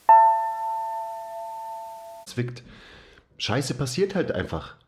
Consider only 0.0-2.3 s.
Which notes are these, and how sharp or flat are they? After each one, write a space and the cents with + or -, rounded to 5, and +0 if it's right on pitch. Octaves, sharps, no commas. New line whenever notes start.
E5 +35 A5 +25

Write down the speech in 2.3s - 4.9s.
zwickt. Scheiße passiert halt einfach.